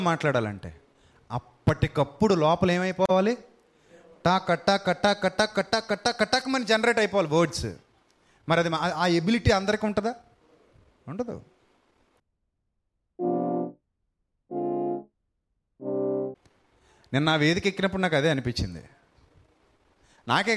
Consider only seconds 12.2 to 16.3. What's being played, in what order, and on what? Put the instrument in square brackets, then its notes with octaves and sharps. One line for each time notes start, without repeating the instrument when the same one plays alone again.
[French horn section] C3 F3 B3 D4 F4
D3 G#3 C4 F4
C3 G3 D4 G4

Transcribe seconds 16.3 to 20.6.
నేను నా వేదిక ఎక్కినప్పుడు నాకు అదే అనిపించింది. నాకే